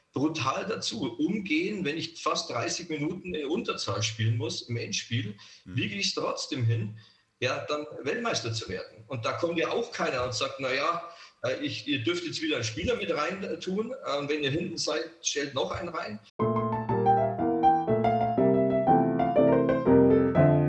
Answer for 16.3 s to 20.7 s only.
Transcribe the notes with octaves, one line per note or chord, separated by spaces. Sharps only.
A#2 A3 C6
C6
A5
A#2 G3 A#3 A5
G5
E5
F5
E2 E3 A#3 F5
G5
A#2 A3 E5
F5
F5
C3 G3 A#3 E5
E5
E5
E2 C3 F3 A3 G5
F5
C3 E3 A3 D5
A#4
C5
C5
F2 C3 G3 A#3 A#4
A4
F2 D3 F3 E5